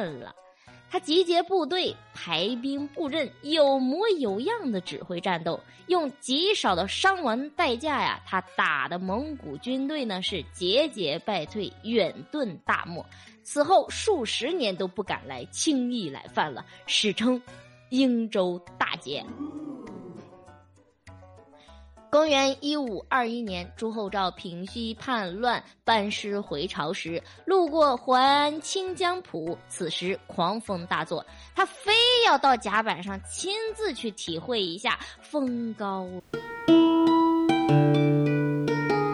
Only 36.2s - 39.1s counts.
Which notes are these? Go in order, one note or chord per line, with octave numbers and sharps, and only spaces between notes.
A#4
E4
B5
G5
D3
D6
B4
A#4
G#4